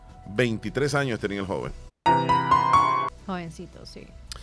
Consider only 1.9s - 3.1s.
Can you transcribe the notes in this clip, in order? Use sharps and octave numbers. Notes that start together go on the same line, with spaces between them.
C3 E3 A#5
B5
C6
C#6